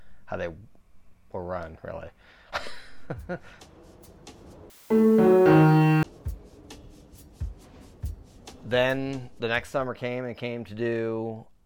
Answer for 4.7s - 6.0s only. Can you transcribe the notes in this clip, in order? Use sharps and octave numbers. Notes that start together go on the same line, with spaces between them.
A3
F#3
D#3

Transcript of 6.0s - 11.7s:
then the next summer came and came to do